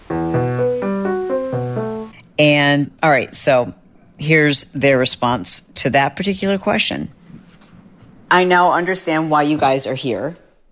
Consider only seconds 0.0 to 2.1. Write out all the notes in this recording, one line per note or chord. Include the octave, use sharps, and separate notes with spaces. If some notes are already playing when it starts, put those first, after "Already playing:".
E2
B2
B3
G3
F#4
C4
B2
A3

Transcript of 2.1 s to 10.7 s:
And all right, so here's their response to that particular question. I now understand why you guys are here